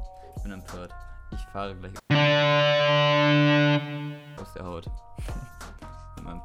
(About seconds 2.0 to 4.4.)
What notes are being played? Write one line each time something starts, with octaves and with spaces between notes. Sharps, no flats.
D3 D4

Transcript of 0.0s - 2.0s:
Ich bin empört. Ich fahre gleich